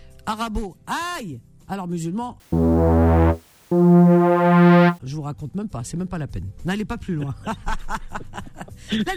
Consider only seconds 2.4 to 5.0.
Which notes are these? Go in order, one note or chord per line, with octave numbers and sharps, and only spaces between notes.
E2
F3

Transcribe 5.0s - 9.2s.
je vous raconte même pas, c'est même pas la peine. N'allez pas plus loin. la